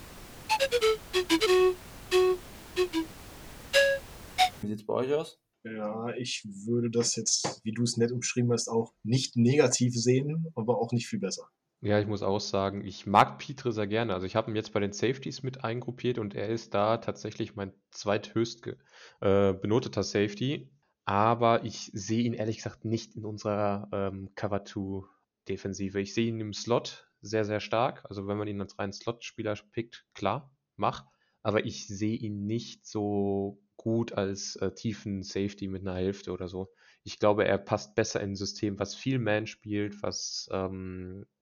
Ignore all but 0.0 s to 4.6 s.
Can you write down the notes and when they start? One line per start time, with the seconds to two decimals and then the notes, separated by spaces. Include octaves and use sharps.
0.50 A5
0.60 C#5
0.72 B4
0.81 A4
1.14 F#4
1.30 E4
1.41 A4
1.47 F#4
2.12 F#4
2.77 F#4
2.93 E4
3.74 C#5
4.39 F#5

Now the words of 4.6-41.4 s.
Wie sieht's bei euch aus? Ja, ich würde das jetzt, wie du es nett umschrieben hast, auch nicht negativ sehen, aber auch nicht viel besser. Ja, ich muss auch sagen, ich mag Pitre sehr gerne. Also ich habe ihn jetzt bei den Safeties mit eingruppiert und er ist da tatsächlich mein zweithöchst äh, benoteter Safety. Aber ich sehe ihn ehrlich gesagt nicht in unserer ähm, Cover 2 Defensive. Ich sehe ihn im Slot sehr, sehr stark. Also wenn man ihn als reinen Slot-Spieler pickt, klar, mach. Aber ich sehe ihn nicht so gut als äh, tiefen Safety mit einer Hälfte oder so. Ich glaube, er passt besser in ein System, was viel Man spielt, was ähm,